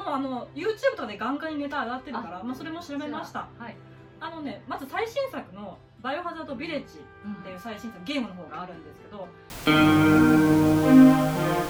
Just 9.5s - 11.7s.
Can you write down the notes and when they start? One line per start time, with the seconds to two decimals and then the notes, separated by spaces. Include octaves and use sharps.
9.67 G1 D#3
10.82 C4
11.35 F3